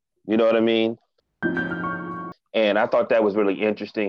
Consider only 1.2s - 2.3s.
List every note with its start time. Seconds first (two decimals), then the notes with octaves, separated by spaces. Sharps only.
1.43 F3 C4 D#4 G6
1.57 G6
1.71 F6
1.83 C#6